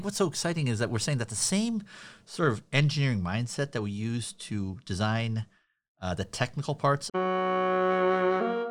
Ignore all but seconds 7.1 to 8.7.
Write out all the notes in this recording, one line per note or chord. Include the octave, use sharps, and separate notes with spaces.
F#3
A#3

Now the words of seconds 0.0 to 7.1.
what's so exciting is that we're saying that the same sort of engineering mindset that we use to design uh, the technical parts